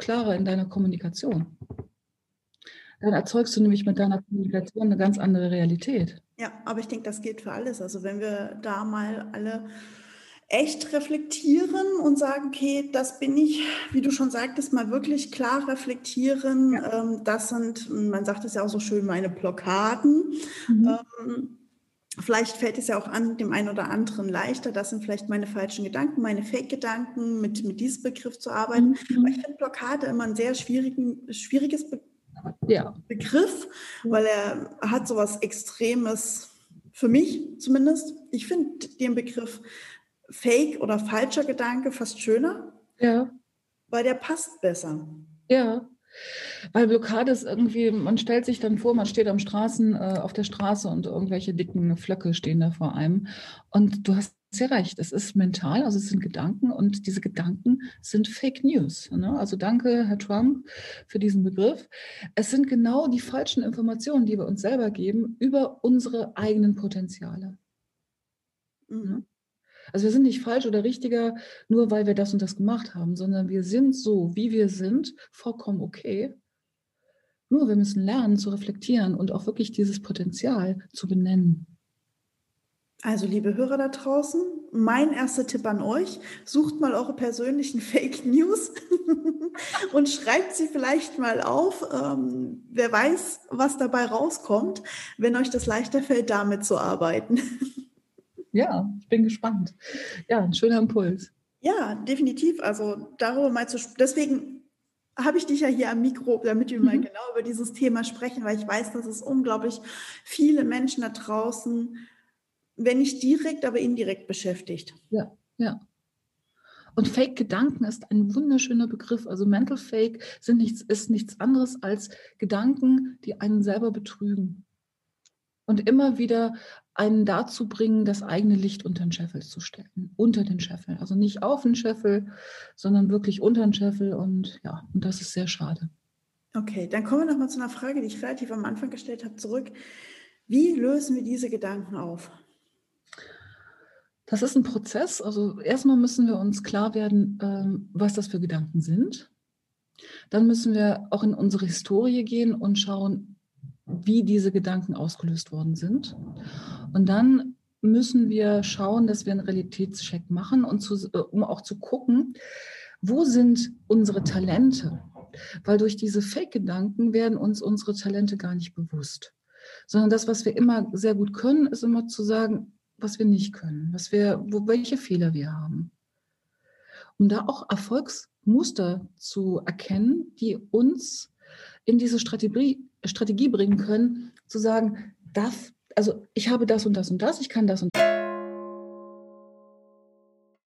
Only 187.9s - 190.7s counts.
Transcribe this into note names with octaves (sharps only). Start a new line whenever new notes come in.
G#3 F4 C#5 E5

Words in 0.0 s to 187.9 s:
klarer in deiner Kommunikation. Dann erzeugst du nämlich mit deiner Kommunikation eine ganz andere Realität. Ja, aber ich denke, das gilt für alles. Also wenn wir da mal alle echt reflektieren und sagen, okay, das bin ich, wie du schon sagtest, mal wirklich klar reflektieren. Ja. Ähm, das sind, man sagt es ja auch so schön, meine Blockaden. Mhm. Ähm, vielleicht fällt es ja auch an dem einen oder anderen leichter. Das sind vielleicht meine falschen Gedanken, meine Fake-Gedanken, mit, mit diesem Begriff zu arbeiten. Mhm. Aber ich finde Blockade immer ein sehr schwierigen, schwieriges Be ja. Begriff, weil er hat so was Extremes, für mich zumindest. Ich finde den Begriff Fake oder falscher Gedanke fast schöner. Ja. Weil der passt besser. Ja. Weil Blockade ist irgendwie, man stellt sich dann vor, man steht am Straßen, äh, auf der Straße und irgendwelche dicken Flöcke stehen da vor einem. Und du hast sehr recht, es ist mental, also es sind Gedanken und diese Gedanken sind Fake News. Ne? Also danke, Herr Trump, für diesen Begriff. Es sind genau die falschen Informationen, die wir uns selber geben über unsere eigenen Potenziale. Mhm. Also wir sind nicht falsch oder richtiger, nur weil wir das und das gemacht haben, sondern wir sind so, wie wir sind, vollkommen okay. Nur wir müssen lernen zu reflektieren und auch wirklich dieses Potenzial zu benennen. Also, liebe Hörer da draußen, mein erster Tipp an euch, sucht mal eure persönlichen Fake News und schreibt sie vielleicht mal auf. Ähm, wer weiß, was dabei rauskommt, wenn euch das leichter fällt, damit zu arbeiten. Ja, ich bin gespannt. Ja, ein schöner Impuls. Ja, definitiv. Also darüber mal zu deswegen habe ich dich ja hier am Mikro, damit wir mal mhm. genau über dieses Thema sprechen, weil ich weiß, dass es unglaublich viele Menschen da draußen, wenn nicht direkt, aber indirekt beschäftigt. Ja, ja. Und Fake-Gedanken ist ein wunderschöner Begriff. Also Mental Fake sind nichts, ist nichts anderes als Gedanken, die einen selber betrügen und immer wieder einen dazu bringen, das eigene Licht unter den Scheffel zu stellen, unter den Scheffel. Also nicht auf den Scheffel, sondern wirklich unter den Scheffel und ja, und das ist sehr schade. Okay, dann kommen wir nochmal zu einer Frage, die ich relativ am Anfang gestellt habe, zurück. Wie lösen wir diese Gedanken auf? Das ist ein Prozess. Also erstmal müssen wir uns klar werden, ähm, was das für Gedanken sind. Dann müssen wir auch in unsere Historie gehen und schauen, wie diese Gedanken ausgelöst worden sind. Und dann müssen wir schauen, dass wir einen Realitätscheck machen und zu, äh, um auch zu gucken, wo sind unsere Talente? Weil durch diese Fake-Gedanken werden uns unsere Talente gar nicht bewusst. Sondern das, was wir immer sehr gut können, ist immer zu sagen, was wir nicht können, was wir, wo, welche Fehler wir haben. Um da auch Erfolgsmuster zu erkennen, die uns in diese Strategie, Strategie bringen können, zu sagen, das, also ich habe das und das und das, ich kann das und